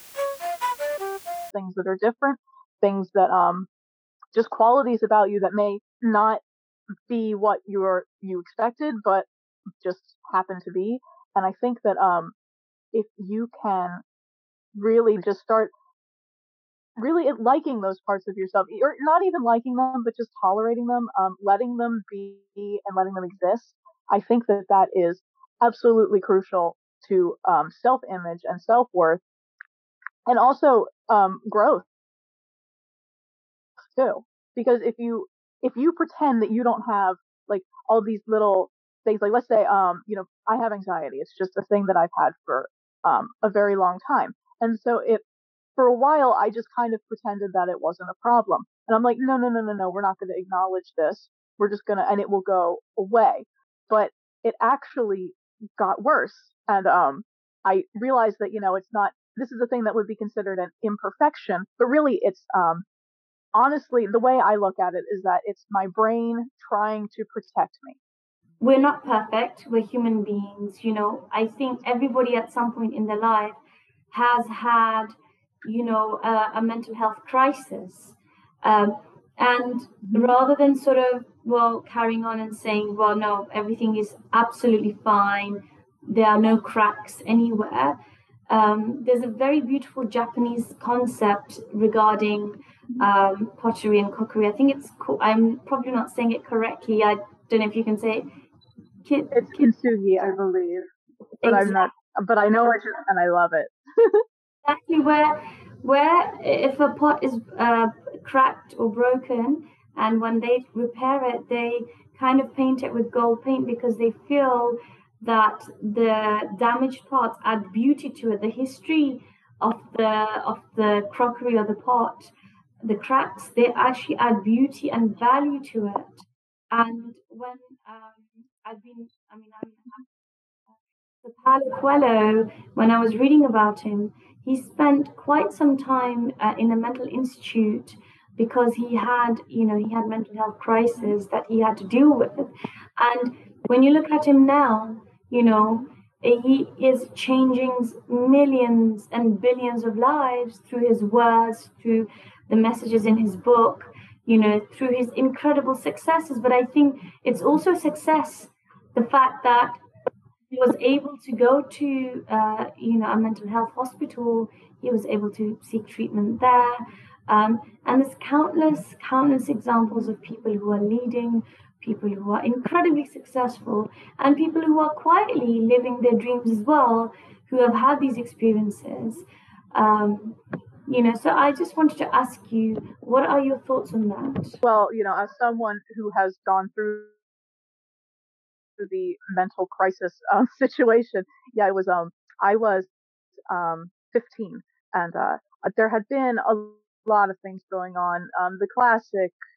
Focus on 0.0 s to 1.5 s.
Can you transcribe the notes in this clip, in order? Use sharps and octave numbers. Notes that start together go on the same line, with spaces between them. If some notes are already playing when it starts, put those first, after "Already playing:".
C#5
F5
B5
D5
G4
F5